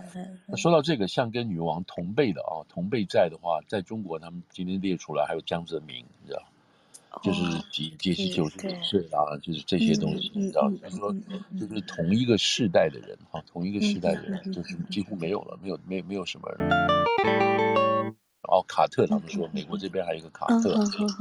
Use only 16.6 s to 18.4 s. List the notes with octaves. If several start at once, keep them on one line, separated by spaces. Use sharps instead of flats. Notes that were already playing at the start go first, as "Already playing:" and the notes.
Already playing: F2 D3 A3
F5
D5
A#4
G4
A2 G3 A4
G4
A4
C#5